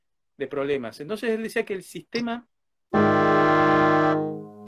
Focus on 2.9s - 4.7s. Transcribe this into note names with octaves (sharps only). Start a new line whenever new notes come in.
G#2 D#3 G#3 F4 D5 E5 G5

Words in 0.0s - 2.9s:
de problemas. Entonces él decía que el sistema